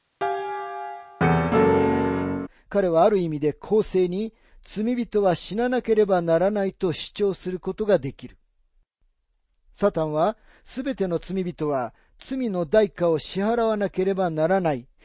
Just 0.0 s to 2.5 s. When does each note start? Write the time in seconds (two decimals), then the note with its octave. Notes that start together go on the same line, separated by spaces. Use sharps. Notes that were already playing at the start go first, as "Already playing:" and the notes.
0.21 G4 F5 G#5
1.21 E2 C3 A4 C#7
1.52 F#1 F#3 G#3 A#3 A4 A5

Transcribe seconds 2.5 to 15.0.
彼はある意味で公正に罪人は死ななければならないと主張することができる。サタンはすべての罪人は罪の代価を支払わなければならない